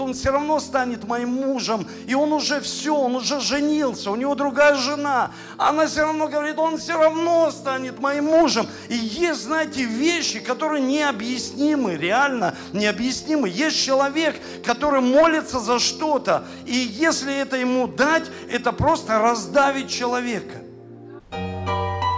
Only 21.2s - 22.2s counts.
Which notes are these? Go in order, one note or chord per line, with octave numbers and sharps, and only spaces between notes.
F#2 A#4 D#5 G5
A#4 D5 G5 B5
B5